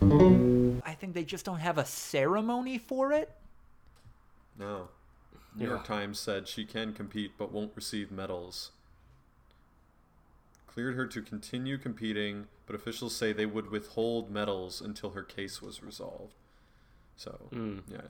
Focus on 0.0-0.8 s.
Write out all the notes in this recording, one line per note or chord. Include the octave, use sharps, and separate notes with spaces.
G2
D3
F#3
B2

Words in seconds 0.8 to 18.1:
I think they just don't have a ceremony for it. No. New Yeah. York Times said she can compete but won't receive medals. Cleared her to continue competing, but officials say they would withhold medals until her case was resolved. So, yeah,